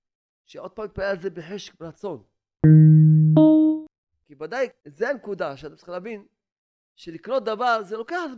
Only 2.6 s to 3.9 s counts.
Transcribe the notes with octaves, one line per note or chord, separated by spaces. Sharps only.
D#3
D#4